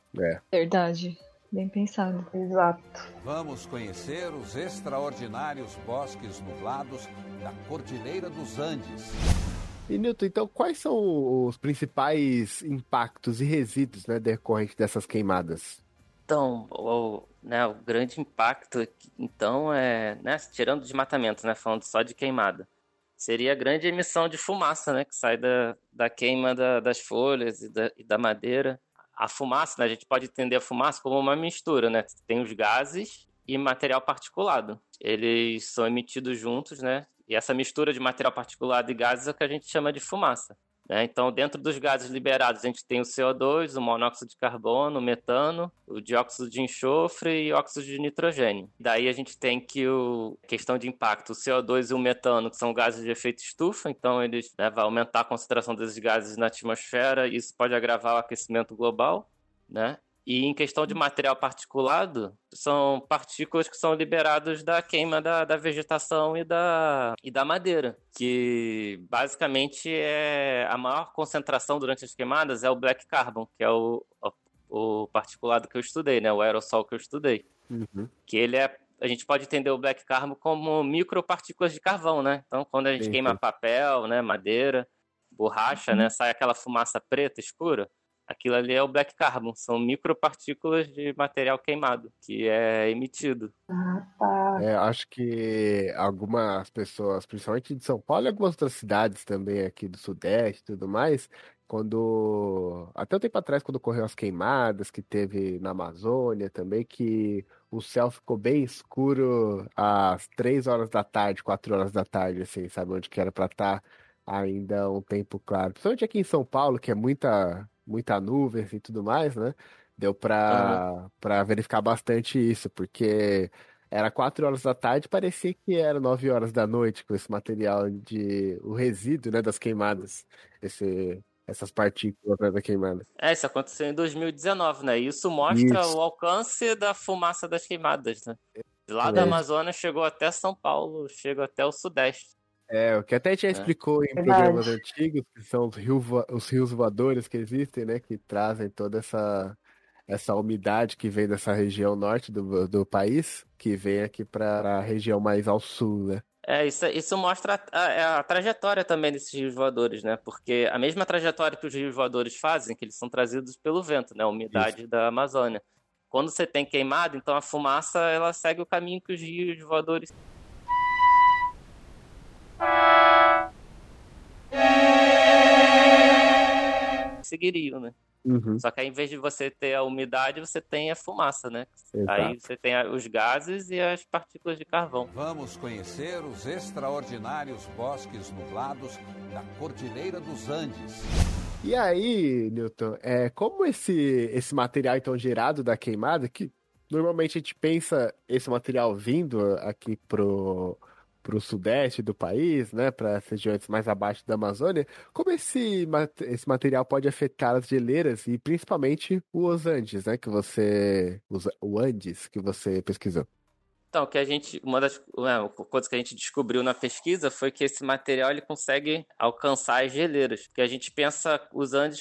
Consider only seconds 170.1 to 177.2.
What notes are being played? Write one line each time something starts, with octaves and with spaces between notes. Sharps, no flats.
B5
E4 F4 D5 E5 F#5 G#5
C4 C#4 C#5 D#5 E5 G5